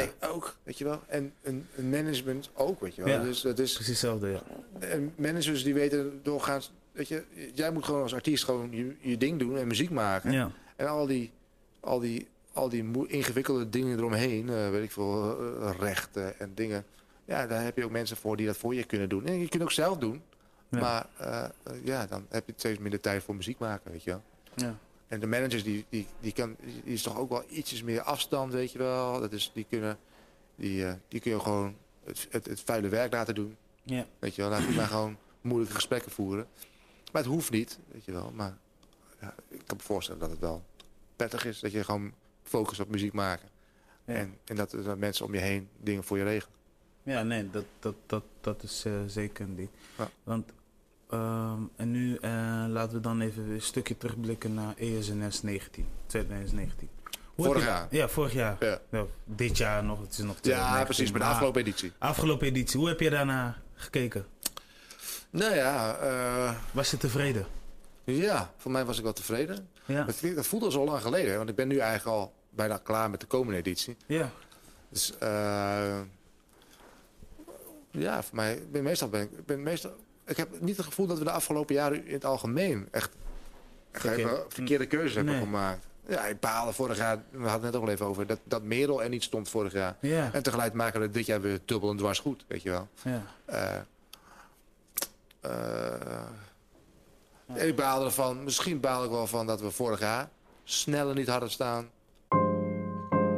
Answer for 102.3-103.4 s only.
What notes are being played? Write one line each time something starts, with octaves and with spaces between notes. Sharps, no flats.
G2 F3 G#3 C5 C6
G2 F3 G#3 C5 C6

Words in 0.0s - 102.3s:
denk ook, weet je wel, en een, een management ook, weet je wel. Ja. Dus dat is, Precies hetzelfde, ja. en managers die weten doorgaans, weet je, jij moet gewoon als artiest gewoon je, je ding doen en muziek maken. Ja, En al die, al die, al die ingewikkelde dingen eromheen, eh, weet ik veel, eh, rechten en dingen. Ja, daar heb je ook mensen voor die dat voor je kunnen doen. En je kunt ook zelf doen. Maar eh, eh, ja, dan heb je steeds minder tijd voor muziek maken, weet je wel. ja. En de managers, die, die, die, kan, die is toch ook wel ietsjes meer afstand, weet je wel. Dat is, die, kunnen, die, eh, die kun je gewoon het, het, het vuile werk laten doen. ja. Weet je wel, laat die maar gewoon moeilijke gesprekken voeren. Maar het hoeft niet, weet je wel. Maar ja, ik kan me voorstellen dat het wel prettig is. Dat je gewoon focust op muziek maken. Ja. En, en dat, dat mensen om je heen dingen voor je regelen. Ja, nee, dat, dat, dat, dat is eh, zeker een ding. Ja. Want, ehm, en nu eh, laten we dan even een stukje terugblikken naar ESNS 19, 2019. Hoe heb Vorig jaar. Ja, vorig jaar. Ja, Ja, dit jaar nog, het is nog ja 2019, precies, bij de afgelopen editie. Afgelopen editie, hoe heb je daarna gekeken? Nou ja, eh, Was je tevreden? ja, voor mij was ik wel tevreden. Ja. Dat, dat voelt al zo lang geleden, want ik ben nu eigenlijk al bijna klaar met de komende editie. Ja. Dus eh, ja, voor mij, ben meestal ben ik, ik ben meestal, ik heb niet het gevoel dat we de afgelopen jaren in het algemeen echt Verkeerd. verkeerde, keuzes hebben gemaakt. Ja, ik baalde vorig jaar, we hadden het net ook al even over, dat, dat Merel er niet stond vorig jaar. Ja. En tegelijk maken we dit jaar weer dubbel en dwars goed, weet je wel. Ja. Eh, eh, en ik baalde ervan, misschien baal ik wel van dat we vorig jaar sneller niet hadden staan.